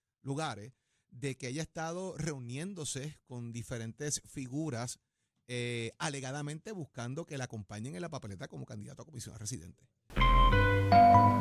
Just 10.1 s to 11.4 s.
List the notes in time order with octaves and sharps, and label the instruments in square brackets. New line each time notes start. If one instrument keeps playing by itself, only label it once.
[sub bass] E1 [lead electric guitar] C2 C6
[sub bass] G2 [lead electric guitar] B4
[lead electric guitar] G3 B3 [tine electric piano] F5
[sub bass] G#2 [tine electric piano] B5